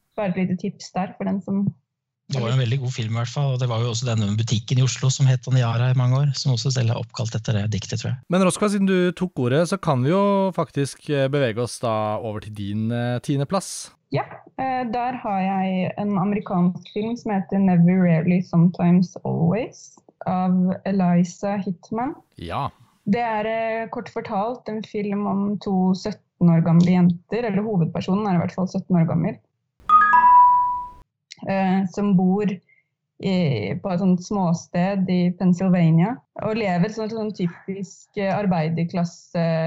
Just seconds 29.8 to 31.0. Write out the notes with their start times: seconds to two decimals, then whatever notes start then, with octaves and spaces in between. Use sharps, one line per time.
29.89 D#6
30.01 G#6
30.13 B5